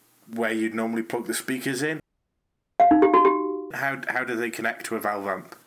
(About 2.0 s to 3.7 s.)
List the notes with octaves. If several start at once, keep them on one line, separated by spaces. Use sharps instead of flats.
F5
D#4
G4
F#4
G4